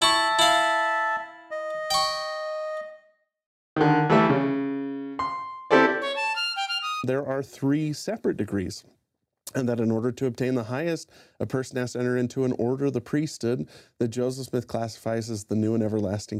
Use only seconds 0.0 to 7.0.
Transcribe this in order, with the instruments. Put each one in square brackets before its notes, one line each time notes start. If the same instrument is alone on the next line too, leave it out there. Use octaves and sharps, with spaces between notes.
[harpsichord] E4 C#6 [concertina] E5 A5
[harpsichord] E4 F5
[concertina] D#5
[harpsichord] G5 C#6
[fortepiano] D3 D#3
E3 G3 A3 A4 E5
C#3
C6
C4 E4 G4 A4 C5 D5
[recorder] C#5
A5
F6
G5
F6
D#6